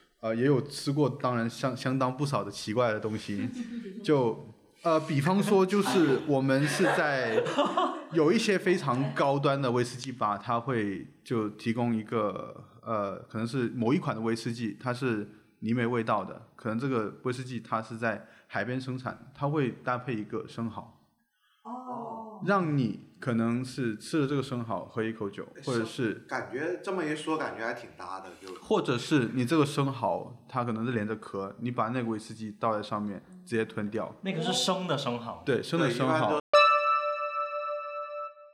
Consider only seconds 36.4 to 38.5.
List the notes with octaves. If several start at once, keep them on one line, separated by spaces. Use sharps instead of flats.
D5 E6